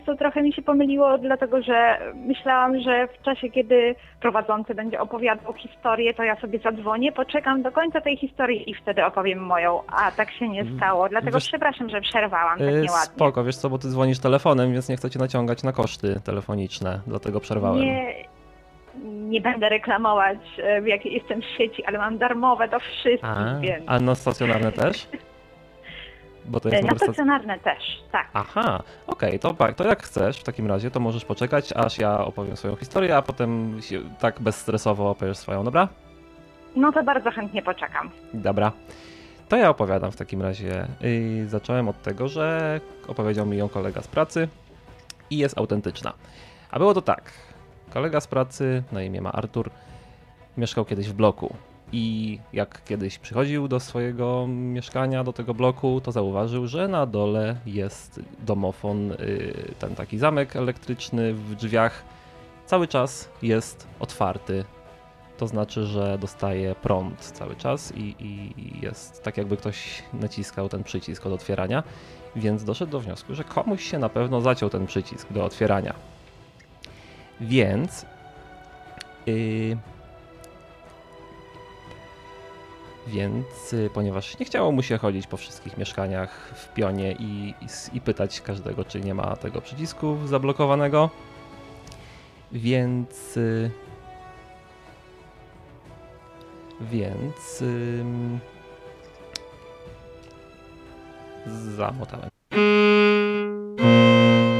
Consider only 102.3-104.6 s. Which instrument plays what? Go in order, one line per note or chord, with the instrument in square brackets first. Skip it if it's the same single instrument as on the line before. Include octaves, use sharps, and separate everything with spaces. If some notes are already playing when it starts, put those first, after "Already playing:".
[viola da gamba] G#3
A#2 C5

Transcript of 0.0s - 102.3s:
to trochę mi się pomyliło, dlatego że myślałam, że w czasie, kiedy prowadzący będzie opowiadał historię, to ja sobie zadzwonię, poczekam do końca tej historii i wtedy opowiem moją, a tak się nie stało. Dlatego wiesz, przepraszam, że przerwałam tak yy, nieładnie. Spoko, wiesz co, bo ty dzwonisz telefonem, więc nie chcę cię naciągać na koszty telefoniczne, dlatego przerwałem. Nie, nie będę reklamować, e, w jakiej jestem sieci, ale mam darmowe do wszystkich, a, więc... A no stacjonarne też? Bo to jest na stacjonarne też, tak. Aha, okej, okay, to, to jak chcesz w takim razie, to możesz poczekać, aż ja opowiem swoją historię, a potem się, tak bezstresowo opowiesz swoją, dobra? No to bardzo chętnie poczekam. Dobra. To ja opowiadam w takim razie. Zacząłem od tego, że opowiedział mi ją kolega z pracy i jest autentyczna. A było to tak. Kolega z pracy, na imię ma Artur, mieszkał kiedyś w bloku i jak kiedyś przychodził do swojego mieszkania, do tego bloku, to zauważył, że na dole jest domofon, y, ten taki zamek elektryczny w drzwiach. Cały czas jest otwarty. To znaczy, że dostaje prąd cały czas i, i jest tak, jakby ktoś naciskał ten przycisk od otwierania. Więc doszedł do wniosku, że komuś się na pewno zaciął ten przycisk do otwierania. Więc. Yy, Więc y, ponieważ nie chciało mu się chodzić po wszystkich mieszkaniach w pionie i, i, i pytać każdego, czy nie ma tego przycisku zablokowanego, więc. Y, więc. Zamotałem